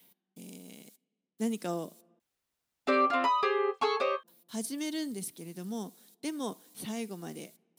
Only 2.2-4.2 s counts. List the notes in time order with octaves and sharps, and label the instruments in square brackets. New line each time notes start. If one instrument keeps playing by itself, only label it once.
[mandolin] C4 G4 D5
C4 F4
B5 D#6
G4 G#4 C5
G#4 A4 C#6
G4 C5 C#5 D#5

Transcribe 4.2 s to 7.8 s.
始めるんですけれどもでも最後まで